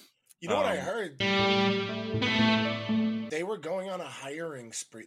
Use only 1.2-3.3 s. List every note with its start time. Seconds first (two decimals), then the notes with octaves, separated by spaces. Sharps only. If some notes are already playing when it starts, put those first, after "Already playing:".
Already playing: A2 G3
1.39 A2
1.64 G4
1.89 A3
2.14 A2
2.22 B3
2.27 A3
2.39 A2
2.65 D5
2.89 A3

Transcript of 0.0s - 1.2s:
You know what I Um, heard?